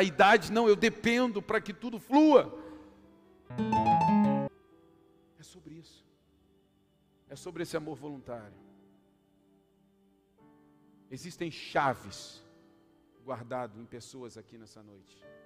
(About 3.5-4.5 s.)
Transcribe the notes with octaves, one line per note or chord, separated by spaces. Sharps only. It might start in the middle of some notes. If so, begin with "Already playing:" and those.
Already playing: B2
A3
A2 A5
G#5
E3
A5
G#3
C#3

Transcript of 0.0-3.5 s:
idade, não, eu dependo para que tudo flua.